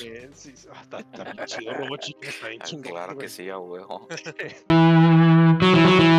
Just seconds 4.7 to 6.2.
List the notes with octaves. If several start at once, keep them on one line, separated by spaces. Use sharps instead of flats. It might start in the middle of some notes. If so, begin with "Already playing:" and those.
Already playing: E3
F#3
E3
F#3
E3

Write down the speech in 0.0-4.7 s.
que- sí, está, está bien chido, Robot Chicken, está bien chingón, Claro que sí, a huevo.